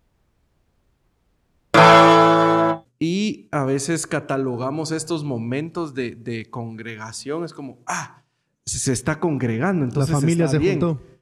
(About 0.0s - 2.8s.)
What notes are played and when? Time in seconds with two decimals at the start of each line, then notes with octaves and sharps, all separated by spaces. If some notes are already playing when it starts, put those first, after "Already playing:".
1.74 A2 E3